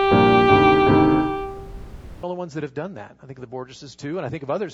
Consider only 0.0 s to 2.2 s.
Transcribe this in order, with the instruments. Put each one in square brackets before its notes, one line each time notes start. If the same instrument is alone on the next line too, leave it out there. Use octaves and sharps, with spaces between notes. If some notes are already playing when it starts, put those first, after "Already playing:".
Already playing: [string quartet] G4
[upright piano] C2 A#2 F3 A#3 D4
D2 C3 D#3
D2 C3 D#3